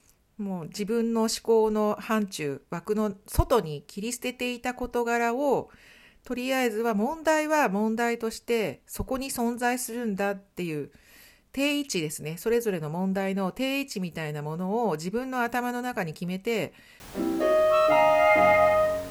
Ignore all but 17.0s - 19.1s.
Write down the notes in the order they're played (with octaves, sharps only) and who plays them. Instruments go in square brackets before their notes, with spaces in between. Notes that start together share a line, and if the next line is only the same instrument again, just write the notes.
[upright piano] G3 C4 E4
[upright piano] F#4 G#4 C#5 [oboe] D#5
[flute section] C#6 E6
[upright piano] D3 A#5 [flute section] F5 G#5
[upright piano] F#2 C#3